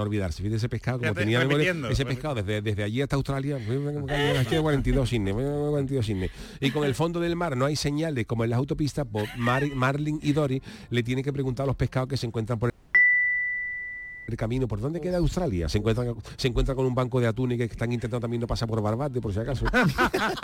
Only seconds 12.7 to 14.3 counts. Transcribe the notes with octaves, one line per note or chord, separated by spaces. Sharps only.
B6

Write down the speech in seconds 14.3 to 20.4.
el camino, ¿por dónde queda Australia? Se encuentran, se encuentran con un banco de atunes que están intentando también no pasar por Barbate, por si acaso.